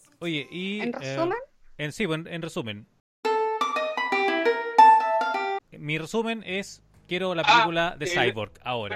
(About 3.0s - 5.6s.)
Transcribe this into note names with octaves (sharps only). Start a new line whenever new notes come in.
A4
D6
D#5
B5
G4
E4
A#4
A5
E5
F5
G4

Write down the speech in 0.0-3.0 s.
oye, y. ¿En eh, resumen? en, sí, bueno, en resumen.